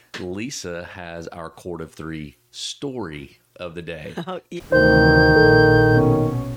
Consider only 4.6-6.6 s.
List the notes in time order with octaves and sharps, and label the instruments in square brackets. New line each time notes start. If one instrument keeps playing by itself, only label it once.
[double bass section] D2 C3 E3 [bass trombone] D#3 [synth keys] C5 [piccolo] G6
[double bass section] A#1 A#2 [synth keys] A4
[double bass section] B2 C#4